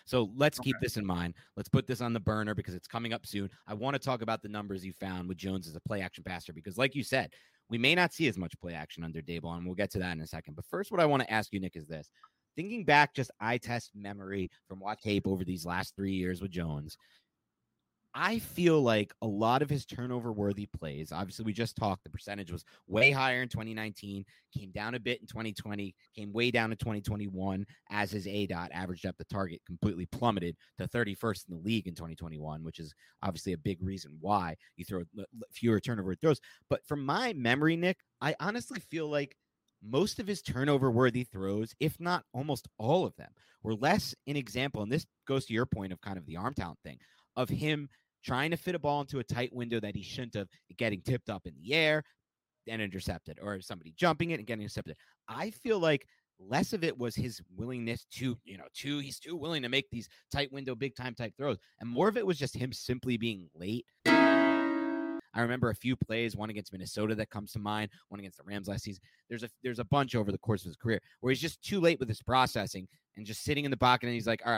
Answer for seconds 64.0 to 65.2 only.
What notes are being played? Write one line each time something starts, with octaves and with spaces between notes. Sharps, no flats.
C#4 D#4 E4 E5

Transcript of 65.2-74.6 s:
I remember a few plays, one against Minnesota that comes to mind, one against the Rams last season. There's a there's a bunch over the course of his career where he's just too late with his processing and just sitting in the pocket and he's like, all right,